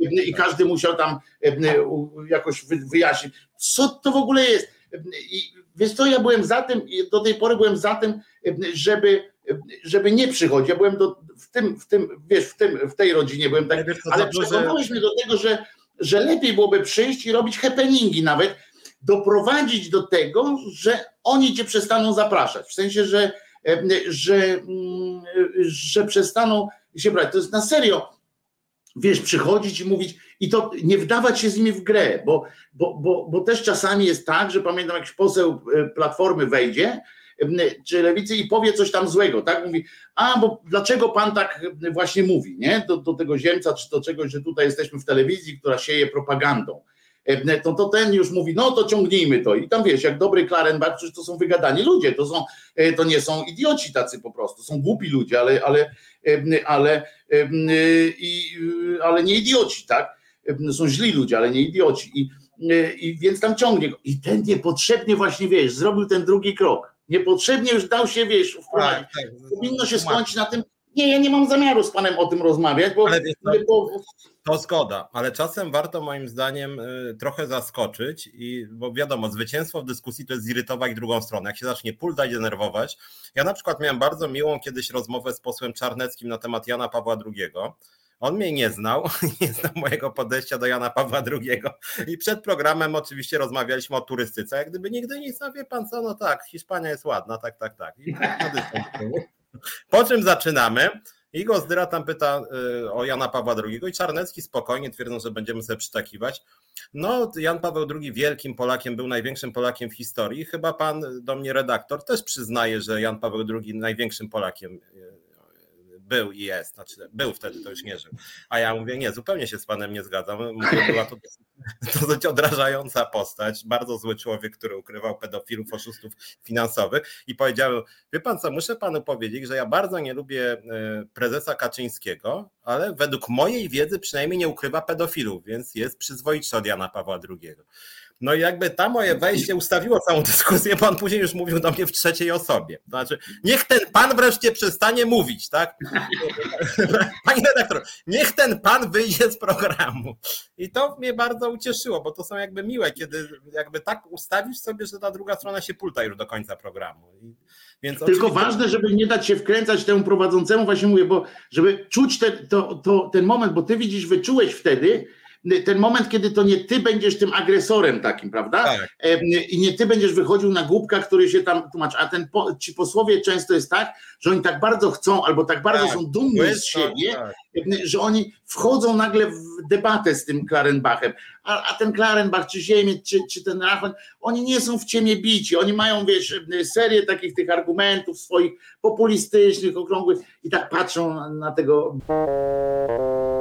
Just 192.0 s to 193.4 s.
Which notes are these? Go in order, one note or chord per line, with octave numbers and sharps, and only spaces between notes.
D#3
C#3
A#2
C3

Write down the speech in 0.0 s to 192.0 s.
i każdy musiał tam jakoś wyjaśnić, co to w ogóle jest. I wiesz co, ja byłem za tym, do tej pory byłem za tym, żeby żeby nie przychodzić. Ja byłem do, w tym, w tym, wiesz, w tym, w tej rodzinie byłem tak, ale przekonałeś mnie do tego, że, że lepiej byłoby przyjść i robić happeningi nawet, doprowadzić do tego, że oni cię przestaną zapraszać. W sensie, że, że, mm, że przestaną się brać. To jest na serio. Wiesz, przychodzić i mówić, i to nie wdawać się z nimi w grę, bo, bo, bo, bo też czasami jest tak, że pamiętam, jakiś poseł e, platformy wejdzie czy lewicy i powie coś tam złego, tak? Mówi, a bo dlaczego pan tak właśnie mówi, nie? Do, do tego Ziemca, czy do czegoś, że tutaj jesteśmy w telewizji, która sieje propagandą. To, to ten już mówi, no to ciągnijmy to. I tam wiesz, jak dobry Klarenbach, przecież to są wygadani ludzie, to, są, e, to nie są idioci tacy po prostu, są głupi ludzie, ale, ale, ale, i, ale nie idioci, tak? Są źli ludzie, ale nie idioci. I, i więc tam ciągnie go. I ten niepotrzebnie właśnie, wiesz, zrobił ten drugi krok Niepotrzebnie już dał się, wiesz, wprowadzić. Tak, tak. Powinno się skończyć na tym, nie, ja nie mam zamiaru z panem o tym rozmawiać, bo, bo... To zgoda, ale czasem warto moim zdaniem y, trochę zaskoczyć, i, bo wiadomo, zwycięstwo w dyskusji to jest zirytować drugą stronę. Jak się zacznie pultać, denerwować. Ja na przykład miałem bardzo miłą kiedyś rozmowę z posłem Czarneckim na temat Jana Pawła II on mnie nie znał, nie znał mojego podejścia do Jana Pawła II i przed programem oczywiście rozmawialiśmy o turystyce, jak gdyby nigdy nic, no wie pan co, no tak, Hiszpania jest ładna, tak, tak, tak. I po czym zaczynamy? Igor Zdyra tam pyta y, o Jana Pawła II i Czarnecki spokojnie twierdzą, że będziemy sobie przytakiwać. No, Jan Paweł II wielkim Polakiem, był największym Polakiem w historii. Chyba pan do mnie redaktor też przyznaje, że Jan Paweł II największym Polakiem y, był i jest, znaczy był wtedy, to już nie żył. A ja mówię, nie, zupełnie się z panem nie zgadzam. Mówię, była to dosyć odrażająca postać, bardzo zły człowiek, który ukrywał pedofilów, oszustów finansowych i powiedziałem, wie pan co, muszę panu powiedzieć, że ja bardzo nie lubię e, prezesa Kaczyńskiego, ale według mojej wiedzy przynajmniej nie ukrywa pedofilów, więc jest przyzwoitszy od Jana Pawła II. No i jakby ta moje wejście ustawiło całą dyskusję, pan później już mówił do mnie w trzeciej osobie. To znaczy, niech ten pan wreszcie przestanie mówić, tak? Panie redaktor, niech ten pan wyjdzie z programu. I to mnie bardzo ucieszyło, bo to są jakby miłe, kiedy jakby tak ustawisz sobie, że ta druga strona się pulta już do końca programu. I, więc Tylko oczywiście... ważne, żeby nie dać się wkręcać temu prowadzącemu, właśnie mówię, bo żeby czuć te, to, to, ten moment, bo ty widzisz, wyczułeś wtedy, ten moment, kiedy to nie ty będziesz tym agresorem takim, prawda? Tak. I nie ty będziesz wychodził na głupka, który się tam tłumaczy. A ten ci posłowie często jest tak, że oni tak bardzo chcą, albo tak bardzo tak. są dumni z siebie, tak. że oni wchodzą nagle w debatę z tym Klarenbachem. A, a ten Klarenbach, czy Ziemiec, czy, czy ten Rachman, oni nie są w ciemię bici. Oni mają, wiesz, serię takich tych argumentów swoich populistycznych, okrągłych i tak patrzą na tego